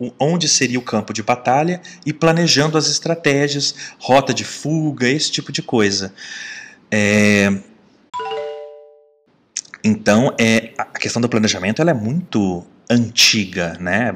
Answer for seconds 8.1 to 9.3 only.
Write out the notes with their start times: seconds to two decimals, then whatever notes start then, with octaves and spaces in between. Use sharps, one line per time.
8.14 B5
8.19 A4
8.25 G5
8.31 A4
8.37 D5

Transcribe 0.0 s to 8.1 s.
onde seria o campo de batalha e planejando as estratégias, rota de fuga, esse tipo de coisa. É,